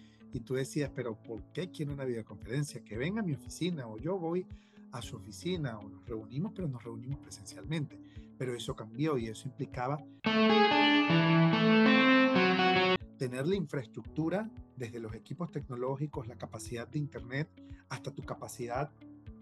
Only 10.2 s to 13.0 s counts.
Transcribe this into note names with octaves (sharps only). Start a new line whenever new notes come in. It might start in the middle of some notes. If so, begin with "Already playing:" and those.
A3
G#4
D4
E3
A3
C4
F#3
F#4
F#3